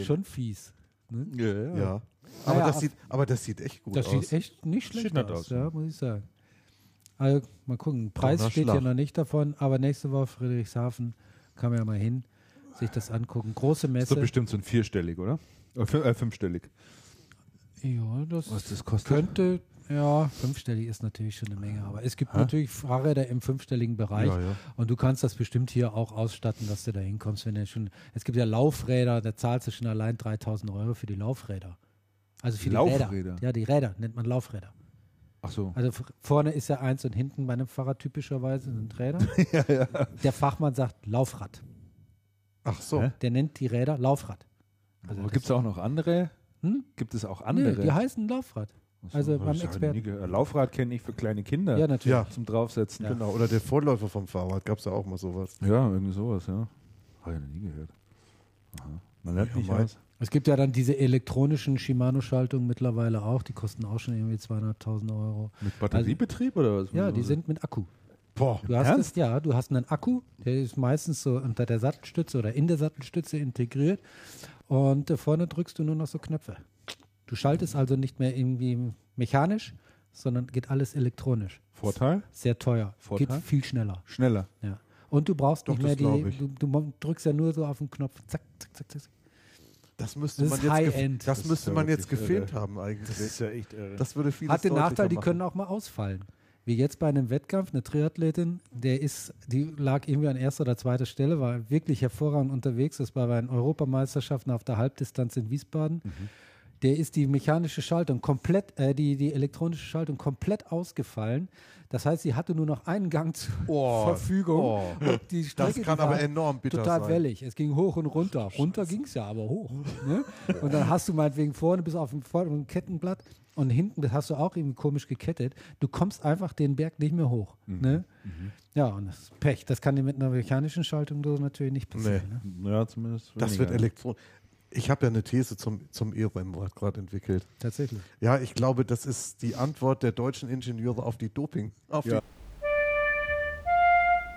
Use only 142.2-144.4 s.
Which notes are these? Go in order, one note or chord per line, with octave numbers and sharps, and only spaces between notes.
G1
D5
D2
A1 F5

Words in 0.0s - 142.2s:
Schon fies. Ne? Ja, ja. Ja. Aber, Naja, das sieht, aber das sieht echt gut Das aus. sieht echt nicht schlecht aus, aus, ja, muss ich sagen. Also, mal gucken. Preis Donnerschlag. steht ja noch nicht davon, aber nächste Woche Friedrichshafen kann man ja mal hin, sich das angucken. Große Ist Messe. doch bestimmt so ein vierstellig, oder? Äh, äh, fünfstellig. Ja, das, Was das kostet? könnte, ja, fünfstellig ist natürlich schon eine Menge, aber es gibt natürlich Fahrräder im fünfstelligen Bereich Ja, ja. und du kannst das bestimmt hier auch ausstatten, dass du da hinkommst, wenn du schon, es gibt ja Laufräder, da zahlst du schon allein 3000 Euro für die Laufräder. Also für die Laufräder? Räder. Ja, die Räder nennt man Laufräder. Ach so. Also vorne ist ja eins und hinten bei einem Fahrrad typischerweise sind Räder. Der Fachmann sagt Laufrad. Ach so. Hä? Der nennt die Räder Laufrad. Also Aber gibt es auch noch andere? Hm? Gibt es auch Nee, andere? die heißen Laufrad. Also Hab beim ja Experten. nie gehört. Laufrad kenne ich für kleine Kinder. Ja, natürlich. Ja. Zum Draufsetzen. Genau. Oder der Vorläufer vom Fahrrad gab es ja auch mal sowas. Ja, irgendwie sowas, ja. Habe ich noch nie gehört. Aha. Man lernt Ja, nicht aus. Es gibt ja dann diese elektronischen Shimano-Schaltungen mittlerweile auch, die kosten auch schon irgendwie 200.000 Euro. Mit Batteriebetrieb oder was? Also Ja, die sind mit Akku. Boah. Du hast Ernst? das, ja, du hast einen Akku, der ist meistens so unter der Sattelstütze oder in der Sattelstütze integriert und äh, vorne drückst du nur noch so Knöpfe. Du schaltest also nicht mehr irgendwie mechanisch, sondern geht alles elektronisch. Vorteil? Sehr teuer. Vorteil? Geht viel schneller. Schneller. Ja. Und du brauchst Doch, nicht mehr die, du, du drückst ja nur so auf den Knopf, zack, zack, zack, zack. Das müsste Das man ist jetzt, High-End. das Das ist müsste ja man jetzt gefilmt irre. haben eigentlich. ja echt irre. Das würde Hat den Nachteil, die machen. können auch mal ausfallen. Wie jetzt bei einem Wettkampf, eine Triathletin, der ist, die lag irgendwie an erster oder zweiter Stelle, war wirklich hervorragend unterwegs. Das war bei den Europameisterschaften auf der Halbdistanz in Wiesbaden. Mhm. Der ist die mechanische Schaltung komplett, äh, die, die elektronische Schaltung komplett ausgefallen. Das heißt, sie hatte nur noch einen Gang zur Oh, Verfügung. oh. Und die Das Strecke, kann die aber enorm bitter Total sein. wellig. Es ging hoch und runter. Runter ging es ja, aber hoch. Ne? Und dann hast du meinetwegen vorne bis auf dem vorderen Kettenblatt und hinten, das hast du auch irgendwie komisch gekettet. Du kommst einfach den Berg nicht mehr hoch. Mhm. Ne? Ja, und das ist Pech. Das kann dir mit einer mechanischen Schaltung so natürlich nicht passieren. Ne? Ja, zumindest. Das weniger. wird Elektron. Ich habe ja eine These zum, zum E-Rennrad gerade entwickelt. Tatsächlich. Ja, ich glaube, das ist die Antwort der deutschen Ingenieure auf die Doping, auf Ja.